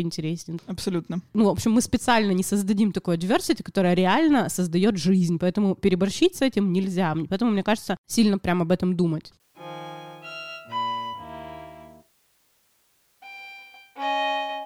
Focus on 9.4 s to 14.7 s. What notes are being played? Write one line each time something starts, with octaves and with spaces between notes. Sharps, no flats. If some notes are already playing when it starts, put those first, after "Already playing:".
D#3 F3 G#5
E5 F6
A#2 B5
D#2 A#3 E4
G5
C#4 D#5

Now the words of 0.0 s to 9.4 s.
интереснее. Абсолютно. Ну, в общем, мы специально не создадим такой diversity, которая реально создает жизнь, поэтому переборщить с этим нельзя. Поэтому, мне кажется, сильно прям об этом думать.